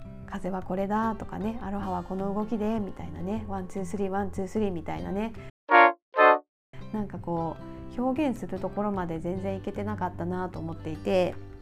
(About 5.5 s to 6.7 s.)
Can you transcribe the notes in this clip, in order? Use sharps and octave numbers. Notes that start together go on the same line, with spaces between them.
D4 F4 A#4 C#5
D4 F#4 A4 C5 D#5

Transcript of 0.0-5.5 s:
風はこれだとかねアロハはこの動きでみたいなね one two three one two three みたいなね